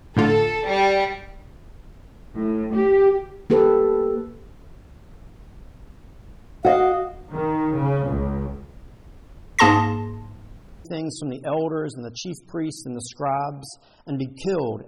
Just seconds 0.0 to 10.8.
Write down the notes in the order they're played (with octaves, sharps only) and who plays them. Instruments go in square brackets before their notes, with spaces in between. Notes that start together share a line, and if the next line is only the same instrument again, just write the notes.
[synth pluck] A2 D3 F4 [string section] A4
[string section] G3
[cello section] A2
G4
[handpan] A#3 G4 A4 B4
[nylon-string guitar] F#4 D#5 [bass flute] F5
[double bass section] D#3
C#3
C#2
[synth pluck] G#2 A#3 G#4 A5 C6 A#6